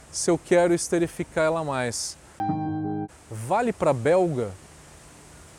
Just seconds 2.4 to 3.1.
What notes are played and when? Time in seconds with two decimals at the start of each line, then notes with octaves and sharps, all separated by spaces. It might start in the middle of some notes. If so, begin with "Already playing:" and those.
Already playing: G#2 G5
2.48 D#3
2.65 G#2
2.83 G#3